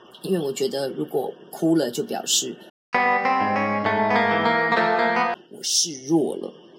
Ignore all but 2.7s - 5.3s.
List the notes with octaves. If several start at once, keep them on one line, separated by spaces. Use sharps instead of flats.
G3 B3
C4
G#2
C#4
G#2 A3
B3
A#3
E3
A#3
A#3
F3 A3
A#3
B3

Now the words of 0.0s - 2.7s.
因为我觉得如果哭了，就表示